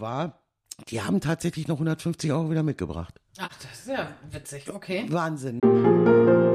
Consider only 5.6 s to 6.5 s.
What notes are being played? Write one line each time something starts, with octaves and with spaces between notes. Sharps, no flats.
A#2 G4
F3 G#4
A#2 A#4
F3 C5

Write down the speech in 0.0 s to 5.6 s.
war, die haben tatsächlich noch 150 Euro wieder mitgebracht. Ach, das ist ja witzig, okay. Wahnsinn,